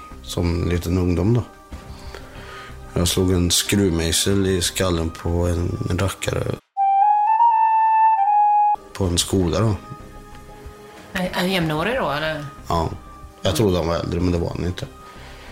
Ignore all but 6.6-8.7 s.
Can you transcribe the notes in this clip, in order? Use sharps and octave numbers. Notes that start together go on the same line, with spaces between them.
G5
G#5
A5
A#5
A5
G5
G#5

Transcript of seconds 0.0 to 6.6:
Som liten ungdom då. Jag slog en skruvmejsel i skallen på en, rackare